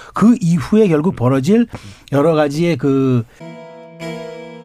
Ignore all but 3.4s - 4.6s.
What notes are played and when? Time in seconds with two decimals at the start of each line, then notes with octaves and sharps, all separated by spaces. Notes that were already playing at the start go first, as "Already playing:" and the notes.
Already playing: E3 A#3 E4 A#4
4.00 E3 A#3 E4 A#4